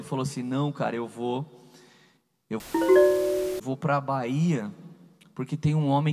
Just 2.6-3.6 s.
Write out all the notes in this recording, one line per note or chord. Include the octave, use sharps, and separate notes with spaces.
E4
C5
F#4
D5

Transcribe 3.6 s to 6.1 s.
vou para a Bahia, porque tem um homem